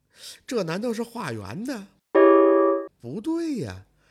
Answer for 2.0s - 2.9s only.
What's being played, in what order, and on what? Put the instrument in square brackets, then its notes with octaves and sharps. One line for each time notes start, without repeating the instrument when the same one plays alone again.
[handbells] E4 G4 G#4 C#5 D#5